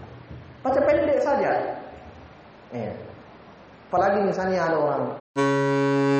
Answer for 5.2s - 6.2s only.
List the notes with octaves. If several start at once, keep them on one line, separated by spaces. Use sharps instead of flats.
C#3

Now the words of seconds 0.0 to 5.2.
baca pendek saja. Ya. Apalagi misalnya ada orang